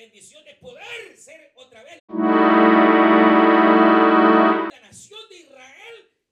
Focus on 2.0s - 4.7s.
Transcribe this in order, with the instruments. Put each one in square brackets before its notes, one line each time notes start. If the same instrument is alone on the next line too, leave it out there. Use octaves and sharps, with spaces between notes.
[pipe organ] G3 A3 D#4 E4 F#4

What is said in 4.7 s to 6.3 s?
la nación de Israel,